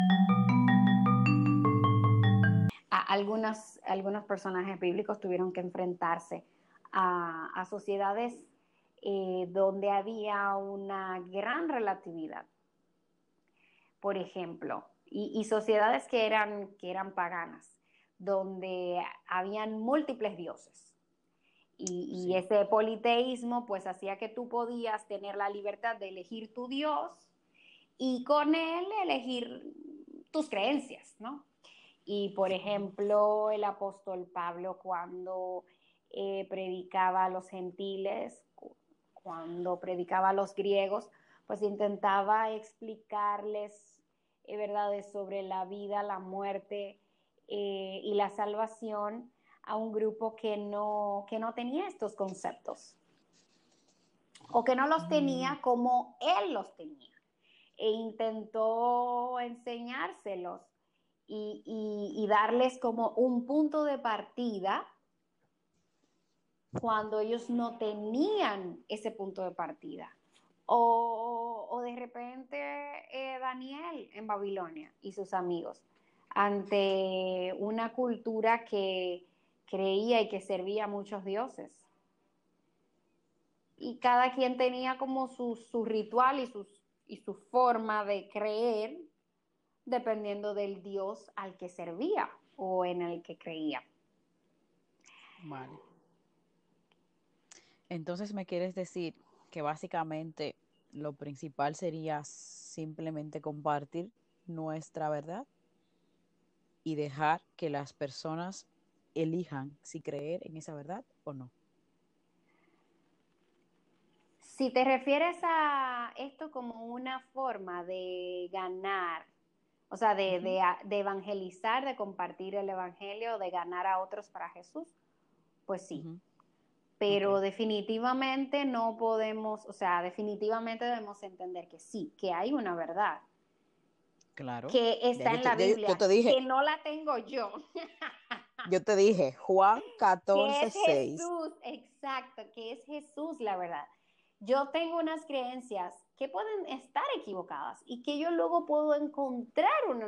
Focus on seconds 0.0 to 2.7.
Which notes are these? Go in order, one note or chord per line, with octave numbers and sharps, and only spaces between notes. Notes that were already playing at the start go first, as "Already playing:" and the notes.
Already playing: F#3
G3
B2
B3
G3
G3
B2
D4
D4
A2
A2
A2
G3
E3